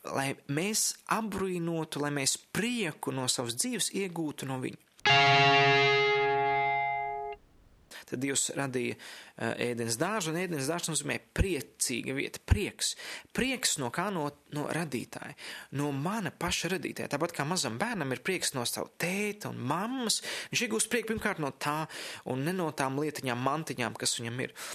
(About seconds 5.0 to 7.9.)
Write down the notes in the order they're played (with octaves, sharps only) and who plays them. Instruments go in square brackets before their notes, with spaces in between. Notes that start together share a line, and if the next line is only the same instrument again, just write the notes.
[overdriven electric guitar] G#4 F5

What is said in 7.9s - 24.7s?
Tad Dievs radīja uh, ēdienas dārzu, un ēdienas dārzs nozīmē priecīga vieta, prieks. Prieks no kā no, no radītāja, no mana paša radītāja. Tāpat kā mazam bērnam ir prieks no savu tēta un mammas, viņš iegūst prieku pirmkārt no tā un ne no tām lietiņām, mantiņām, kas viņam ir.